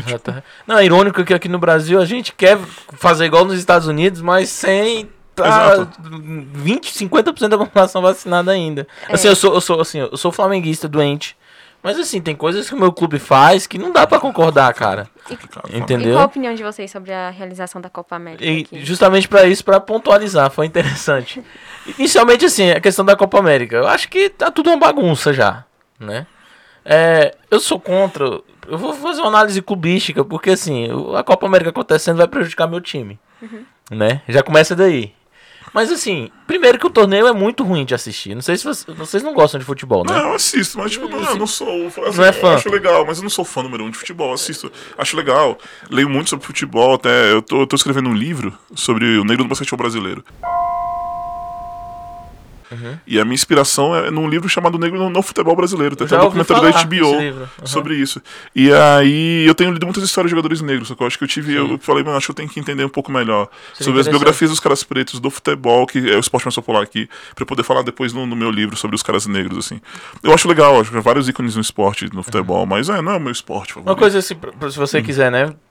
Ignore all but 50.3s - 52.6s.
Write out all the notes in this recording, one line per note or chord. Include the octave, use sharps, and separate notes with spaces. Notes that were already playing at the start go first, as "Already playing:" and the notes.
F5 B5 C6